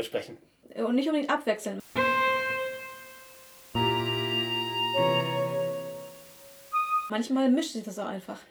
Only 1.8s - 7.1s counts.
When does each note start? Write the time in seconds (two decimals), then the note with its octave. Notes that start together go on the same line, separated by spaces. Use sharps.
1.96 C5
3.75 A#2 E4 G4 A#5
4.94 C3 E3 C#5
6.73 D#6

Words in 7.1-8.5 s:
Manchmal mischt sich das auch einfach.